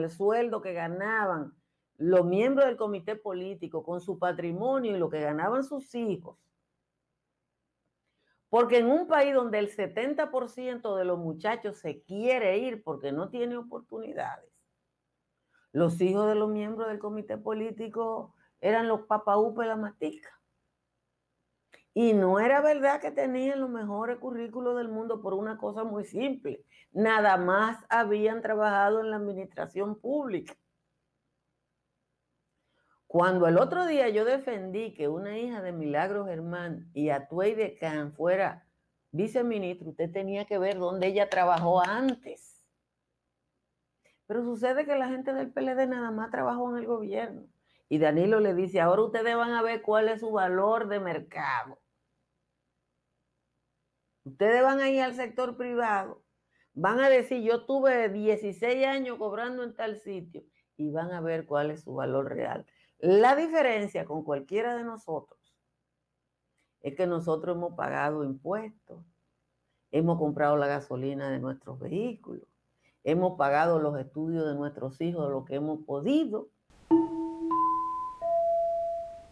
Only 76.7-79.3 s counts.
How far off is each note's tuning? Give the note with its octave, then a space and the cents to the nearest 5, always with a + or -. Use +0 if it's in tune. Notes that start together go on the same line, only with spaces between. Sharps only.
E4 -10
B5 +45
E5 +40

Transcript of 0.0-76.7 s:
el sueldo que ganaban los miembros del comité político, con su patrimonio y lo que ganaban sus hijos. Porque en un país donde el 70% de los muchachos se quiere ir porque no tiene oportunidades, los hijos de los miembros del comité político eran los papaúpe la matica. Y no era verdad que tenían los mejores currículos del mundo por una cosa muy simple. Nada más habían trabajado en la administración pública. Cuando el otro día yo defendí que una hija de Milagro Germán y Atuey de Can fuera viceministro, usted tenía que ver dónde ella trabajó antes. Pero sucede que la gente del PLD nada más trabajó en el gobierno. Y Danilo le dice, ahora ustedes van a ver cuál es su valor de mercado. Ustedes van a ir al sector privado, van a decir, yo tuve 16 años cobrando en tal sitio y van a ver cuál es su valor real. La diferencia con cualquiera de nosotros es que nosotros hemos pagado impuestos, hemos comprado la gasolina de nuestros vehículos, hemos pagado los estudios de nuestros hijos, lo que hemos podido,